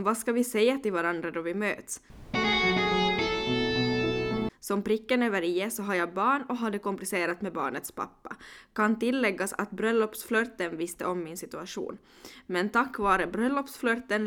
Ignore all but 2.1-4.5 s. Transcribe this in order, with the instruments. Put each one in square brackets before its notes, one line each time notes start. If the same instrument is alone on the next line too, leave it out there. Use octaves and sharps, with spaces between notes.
[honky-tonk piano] A3 [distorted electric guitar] F#4
[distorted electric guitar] G#4
F#4
[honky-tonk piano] F#3
[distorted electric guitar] G#4
[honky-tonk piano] F#3
[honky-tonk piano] E4 [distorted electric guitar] A4
[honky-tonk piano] B2
B2
E4
A3